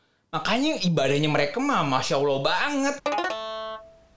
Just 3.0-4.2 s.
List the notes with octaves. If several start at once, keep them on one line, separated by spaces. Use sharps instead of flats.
D4
G#3
F4
F#4
A3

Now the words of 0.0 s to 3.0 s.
Makanya ibadahnya mereka mah masya Allah banget.